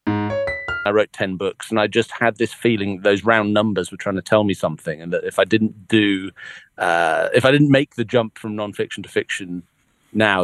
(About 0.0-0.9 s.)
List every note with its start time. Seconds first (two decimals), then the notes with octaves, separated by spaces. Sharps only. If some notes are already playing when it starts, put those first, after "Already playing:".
0.07 G#2
0.30 C#5
0.47 B6
0.68 F6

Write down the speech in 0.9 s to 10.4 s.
I wrote 10 books and I just had this feeling those round numbers were trying to tell me something and that if I didn't do uh, if I didn't make the jump from nonfiction to fiction now,